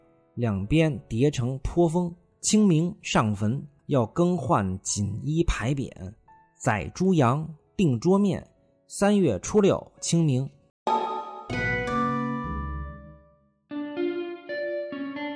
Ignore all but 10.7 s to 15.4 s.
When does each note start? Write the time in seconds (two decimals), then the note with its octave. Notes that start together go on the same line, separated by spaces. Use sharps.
10.87 A4 G#5 A5 D#6
11.50 A1 B2 F#3 B4 F#5
11.87 C#3 A#3 D5
12.44 C#2 D#3 G#3
13.71 D4
13.97 F4
14.49 D5
14.92 C#4
15.16 D4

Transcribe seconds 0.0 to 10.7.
两边叠成坡峰。清明上坟要更换锦衣牌匾，宰猪羊，定桌面。三月初六清明，